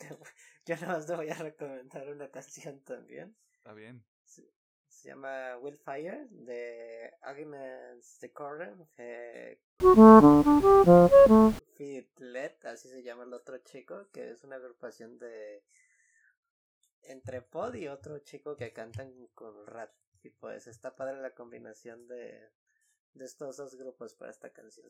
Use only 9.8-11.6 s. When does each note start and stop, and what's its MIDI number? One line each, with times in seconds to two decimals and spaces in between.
9.82 9.93 66
9.95 10.19 57
10.22 10.44 50
10.44 10.59 62
10.62 10.82 67
10.85 11.06 53
11.11 11.28 73
11.28 11.46 57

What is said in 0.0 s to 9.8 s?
yo nada más te voy a recomendar una canción también. Está bien. Se llama Willfire de Agnes de Corren, eh,